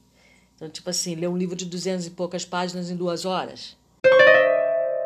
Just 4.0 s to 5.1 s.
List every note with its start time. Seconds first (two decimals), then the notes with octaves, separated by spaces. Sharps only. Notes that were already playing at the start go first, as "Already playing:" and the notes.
4.04 C5
4.12 C#6
4.19 D5
4.27 D#5
4.34 E5